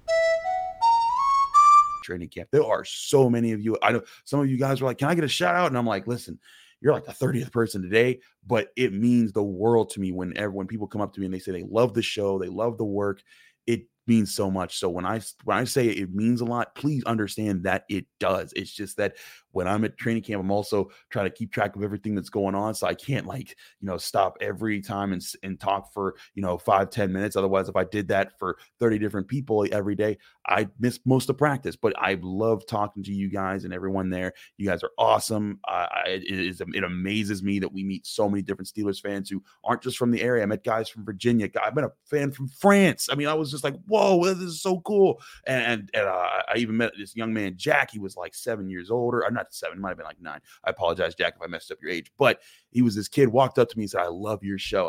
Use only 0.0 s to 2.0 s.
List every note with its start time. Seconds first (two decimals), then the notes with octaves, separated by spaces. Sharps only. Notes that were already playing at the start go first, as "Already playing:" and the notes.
0.08 E5
0.44 F#5
0.81 A#5
1.10 B5
1.18 C#6
1.54 D6